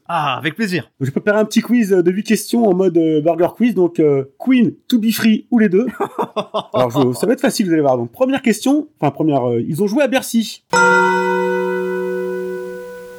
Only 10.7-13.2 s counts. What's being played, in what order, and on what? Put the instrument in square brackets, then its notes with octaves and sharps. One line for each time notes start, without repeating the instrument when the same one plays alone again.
[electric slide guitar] F#3 [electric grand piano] B4 [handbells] A#5 F6